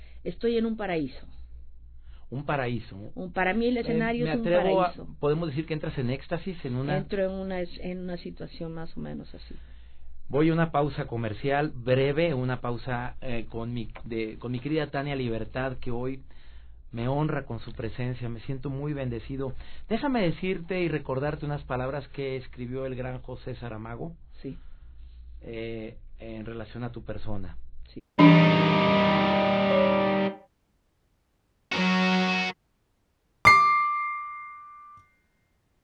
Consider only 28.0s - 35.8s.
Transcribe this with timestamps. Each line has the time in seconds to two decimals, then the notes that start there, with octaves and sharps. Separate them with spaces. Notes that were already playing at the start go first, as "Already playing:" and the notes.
28.19 E3 G3 D4 D#4 B5
29.71 C#5
31.72 F#3 F#4 A#4
33.45 D6 C7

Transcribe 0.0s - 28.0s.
Estoy en un paraíso. Un paraíso. Un, para mí el eh, escenario es un paraíso. podemos decir que entras en éxtasis, en una... Entro en una, en una situación más o menos así. Voy a una pausa comercial breve, una pausa eh, con, mi, de, con mi querida Tania Libertad, que hoy me honra con su presencia, me siento muy bendecido. Déjame decirte y recordarte unas palabras que escribió el gran José Saramago. Sí. Eh, en relación a tu persona. Sí.